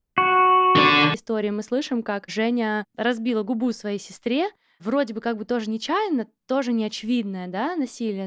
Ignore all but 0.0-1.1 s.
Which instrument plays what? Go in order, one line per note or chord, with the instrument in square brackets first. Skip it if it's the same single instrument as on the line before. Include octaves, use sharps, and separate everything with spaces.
[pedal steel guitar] F#4
[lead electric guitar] D3 D5